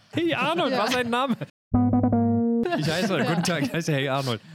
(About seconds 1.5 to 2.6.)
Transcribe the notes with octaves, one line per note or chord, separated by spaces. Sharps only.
G#2 B3
B3
B3
A#3